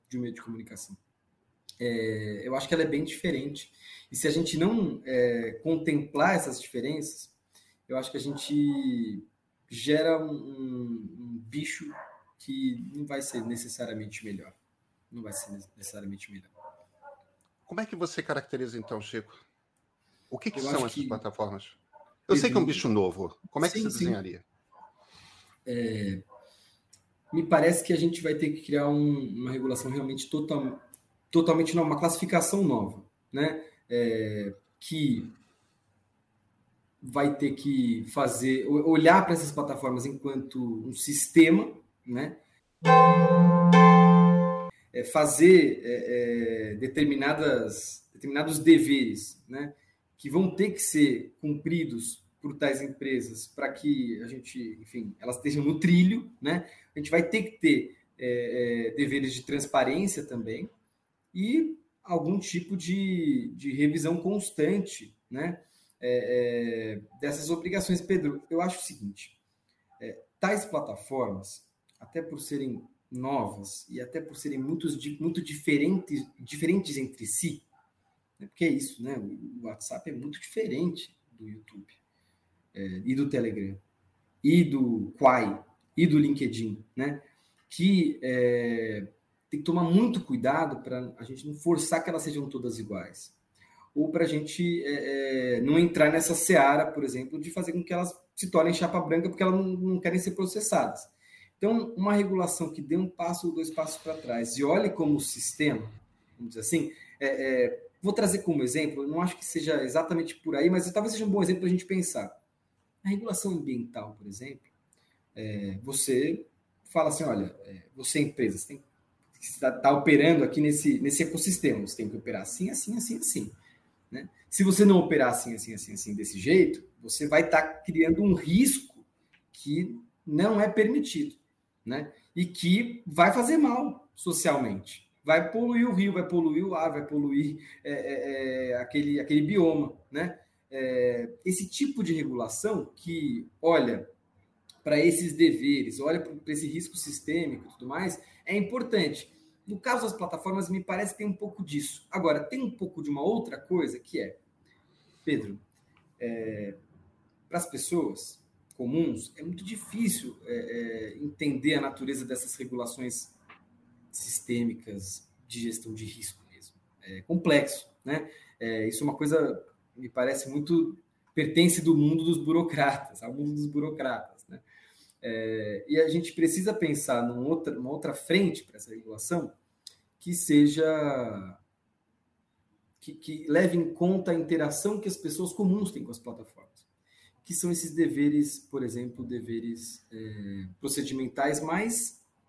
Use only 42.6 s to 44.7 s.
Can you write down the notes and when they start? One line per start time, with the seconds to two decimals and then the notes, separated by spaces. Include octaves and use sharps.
42.85 E3 A4 C5 G5 C6
43.07 F3
43.21 E3
43.29 F3
43.51 F3
43.73 A4 C5 G5 C6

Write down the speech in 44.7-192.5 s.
É, fazer é, é, determinadas, determinados deveres, né? Que vão ter que ser cumpridos por tais empresas para que a gente, enfim, elas estejam no trilho, né? A gente vai ter que ter é, é, deveres de transparência também e algum tipo de, de revisão constante, né? é, é, dessas obrigações. Pedro, eu acho o seguinte: é, tais plataformas, até por serem novas e até por serem muitos, muito diferentes, diferentes entre si, né, porque é isso, né? O WhatsApp é muito diferente do YouTube é, e do Telegram e do Quai e do LinkedIn, né? Que é, tem que tomar muito cuidado para a gente não forçar que elas sejam todas iguais ou para a gente é, é, não entrar nessa seara, por exemplo, de fazer com que elas se tornem chapa branca porque elas não, não querem ser processadas. Então, uma regulação que dê um passo ou dois passos para trás e olhe como sistema, vamos dizer assim, é, é, vou trazer como exemplo, não acho que seja exatamente por aí, mas talvez seja um bom exemplo para a gente pensar. A regulação ambiental, por exemplo, é, você fala assim, olha, é, você é empresa, você tem está tá operando aqui nesse, nesse ecossistema, você tem que operar assim, assim, assim, assim. Né? Se você não operar assim, assim, assim, assim, desse jeito, você vai estar tá criando um risco que não é permitido, né? E que vai fazer mal socialmente. Vai poluir o rio, vai poluir o ar, vai poluir é, é, é aquele, aquele bioma, né? É, esse tipo de regulação que olha para esses deveres, olha para esse risco sistêmico e tudo mais, é importante. No caso das plataformas, me parece que tem um pouco disso. Agora, tem um pouco de uma outra coisa que é, Pedro, é, para as pessoas comuns, é muito difícil é, é, entender a natureza dessas regulações sistêmicas de gestão de risco mesmo. É complexo, né? É, isso é uma coisa, me parece muito pertence do mundo dos burocratas, ao mundo dos burocratas, né? É, e a gente precisa pensar numa outra, numa outra frente para essa regulação que seja que, que, leve em conta a interação que as pessoas comuns têm com as plataformas, que são esses deveres, por exemplo, deveres é, procedimentais mais